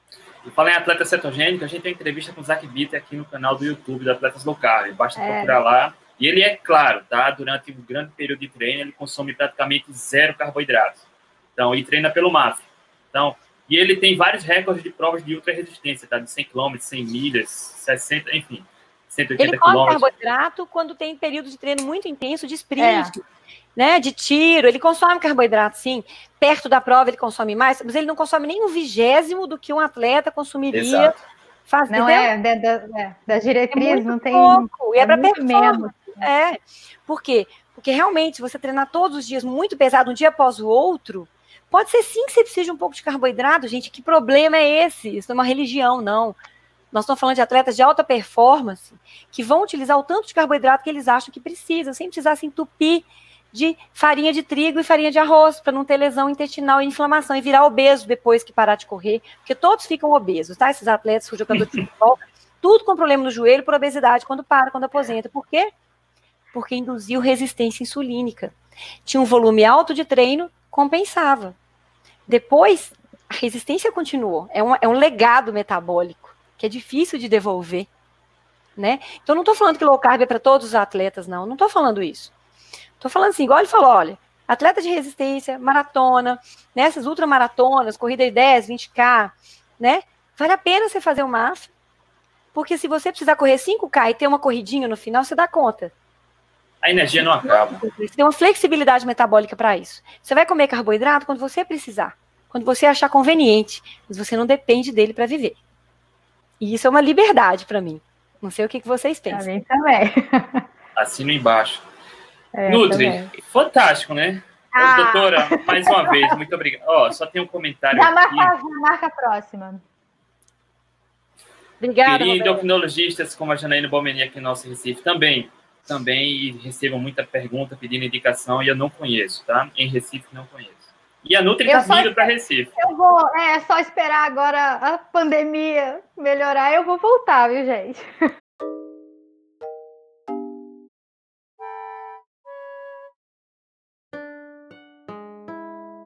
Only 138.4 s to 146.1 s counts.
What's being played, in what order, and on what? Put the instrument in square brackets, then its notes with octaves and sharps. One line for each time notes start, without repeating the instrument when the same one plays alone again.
[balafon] D#4 G#4 B4 C#5 D#5 D6
A#4 D#5 G5
B3 D4 G4 F5 G#5
[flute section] A4 G5 B5
C#5 B5
[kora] D4
F#5
G#3
E4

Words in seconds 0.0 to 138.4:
E falando em atleta cetogênico, a gente tem entrevista com o Zach Bitter aqui no canal do YouTube do Atletas Local. Basta é. procurar lá. E ele é claro, tá? Durante um grande período de treino, ele consome praticamente zero carboidrato. Então, ele treina pelo MAF. Então, e ele tem vários recordes de provas de ultra resistência, tá? De 100 km, 100 milhas, 60, enfim, 180 ele come km. carboidrato quando tem período de treino muito intenso de sprint, é. Né? De tiro. Ele consome carboidrato, sim. Perto da prova ele consome mais, mas ele não consome nem um vigésimo do que um atleta consumiria. Exato. Faz, não é, da, da, é, das diretrizes, é não tem. Pouco, e é, é para performance. É. Por quê? Porque realmente, se você treinar todos os dias muito pesado, um dia após o outro, Pode ser sim que você precise de um pouco de carboidrato, gente. Que problema é esse? Isso não é uma religião, não. Nós estamos falando de atletas de alta performance que vão utilizar o tanto de carboidrato que eles acham que precisam, sem precisar se entupir de farinha de trigo e farinha de arroz, para não ter lesão intestinal e inflamação e virar obeso depois que parar de correr, porque todos ficam obesos, tá? Esses atletas, o jogador de futebol, tudo com problema no joelho por obesidade quando para, quando aposenta. Por quê? Porque induziu resistência insulínica. Tinha um volume alto de treino, compensava. Depois, a resistência continuou. É um, é um legado metabólico que é difícil de devolver. Né? Então, não estou falando que low carb é para todos os atletas, não. Não estou falando isso. Estou falando assim, igual ele falou: olha, Atleta de resistência, maratona, nessas ultramaratonas, corrida de 10, 20K, né? Vale a pena você fazer o MAF, porque se você precisar correr 5K e ter uma corridinha no final, você dá conta. A energia não acaba. Você tem uma flexibilidade metabólica para isso. Você vai comer carboidrato quando você precisar, quando você achar conveniente, mas você não depende dele para viver. E isso é uma liberdade para mim. Não sei o que, que vocês pensam. Para mim também. Assino embaixo. É, Nutri, também. fantástico, né? Ah. Doutora, mais uma vez, muito obrigado. Ó, só tem um comentário já aqui. Marca, já marca a próxima. Obrigada. Queria endocrinologistas como a Janaína Bomeni aqui no nosso Recife também. Também recebam muita pergunta pedindo indicação e eu não conheço, tá? Em Recife não conheço. E a Nutri está vindo para Recife. Eu vou, é, é só esperar agora a pandemia melhorar, eu vou voltar, viu, gente?